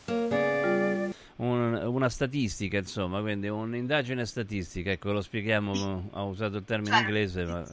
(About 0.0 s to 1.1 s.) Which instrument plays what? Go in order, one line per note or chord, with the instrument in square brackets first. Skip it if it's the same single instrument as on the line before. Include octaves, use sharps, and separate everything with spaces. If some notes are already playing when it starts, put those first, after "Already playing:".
[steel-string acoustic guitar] A#3 C#5
[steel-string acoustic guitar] C#3 B3 G#4 [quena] D5
[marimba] G3 F4